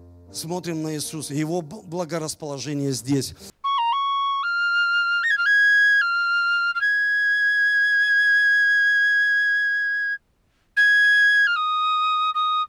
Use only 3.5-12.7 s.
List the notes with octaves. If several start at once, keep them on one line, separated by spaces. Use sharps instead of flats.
C#6
A#5
C#6
F6
A#6
G#6
F6
G#6
F6
F6
G#6
G#6
F6
D#6
D#6